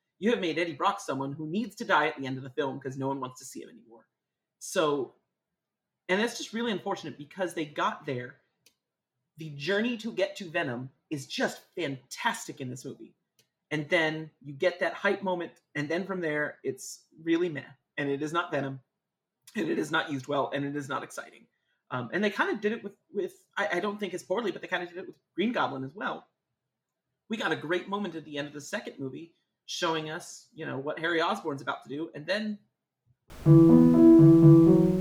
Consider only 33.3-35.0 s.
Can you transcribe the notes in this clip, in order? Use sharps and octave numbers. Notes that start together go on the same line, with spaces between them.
E3
B3
E4
E3
E3
F#3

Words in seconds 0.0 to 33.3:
You have made Eddie Brock someone who needs to die at the end of the film because no one wants to see him anymore. So, and that's just really unfortunate because they got there. The journey to get to Venom is just fantastic in this movie. And then you get that hype moment, and then from there, it's really meh. And it is not Venom, and it is not used well, and it is not exciting. Um, and they kind of did it with, with I, I don't think it's poorly, but they kind of did it with Green Goblin as well. We got a great moment at the end of the second movie showing us, you know, what Harry Osborn's about to do, and then